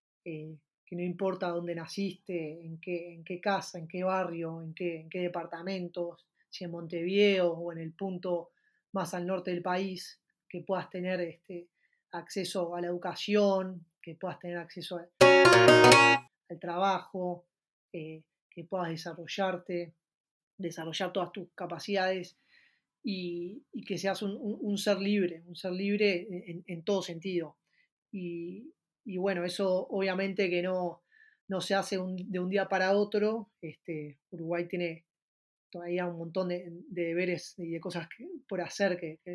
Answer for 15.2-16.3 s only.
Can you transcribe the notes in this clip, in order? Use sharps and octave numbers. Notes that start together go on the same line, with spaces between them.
F#3 C#4
F4
A#2
D#4
B3
C#4